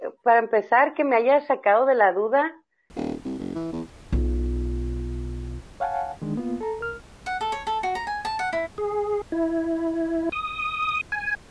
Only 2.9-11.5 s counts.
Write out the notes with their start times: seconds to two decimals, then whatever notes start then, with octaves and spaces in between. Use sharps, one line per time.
2.96 D#1
3.25 C2
3.39 F#1
3.55 E3
3.72 E2
4.12 B1 F4
5.80 C#5 F5 F#5 G#5 A5
6.22 D#3 G#3 D4
6.36 A#3 B3 F4
6.61 A4 A#5
6.79 C2 A#4 F6
7.26 F#5
7.41 A4
7.52 C#5
7.67 A4
7.83 F#4
7.95 A#5
8.07 G#5
8.25 A5
8.39 F#5
8.53 E4
8.78 G#4
9.32 E4
10.32 D#6
11.12 G#5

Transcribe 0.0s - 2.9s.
para empezar, que me hayas sacado de la duda